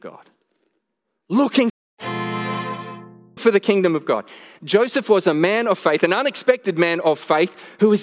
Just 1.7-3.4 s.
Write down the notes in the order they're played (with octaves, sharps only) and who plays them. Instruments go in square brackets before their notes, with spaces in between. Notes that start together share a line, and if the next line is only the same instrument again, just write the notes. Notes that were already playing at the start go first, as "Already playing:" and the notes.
[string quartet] B2 F3 G#3 C4 F4 A4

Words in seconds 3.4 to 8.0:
for the kingdom of God. Joseph was a man of faith, an unexpected man of faith who was